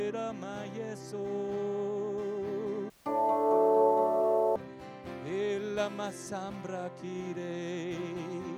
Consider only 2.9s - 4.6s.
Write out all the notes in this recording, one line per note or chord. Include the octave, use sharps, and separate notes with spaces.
A2 D4
A3
F#3
A2
A3
F#3